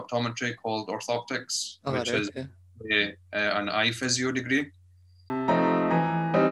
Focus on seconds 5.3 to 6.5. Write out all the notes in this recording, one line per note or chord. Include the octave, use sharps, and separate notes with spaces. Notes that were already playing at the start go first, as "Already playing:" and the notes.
Already playing: C3 A5
F3 A3 C4 D#4 A#5
E3 A#5
G3 C4 D#4